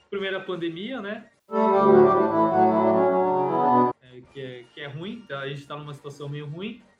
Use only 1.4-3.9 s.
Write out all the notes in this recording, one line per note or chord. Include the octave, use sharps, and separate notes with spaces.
G3 A3 A4
D2 G3 G4
A2 F#3 F#4
G3 G4
A2
D4
A2 E3 E4
A2 F#3 F#4
E3 F#3 E4
D4
F#3
C#4
F#3 C#4
D4
C#3
E3 B3 E4
D4
B2
D4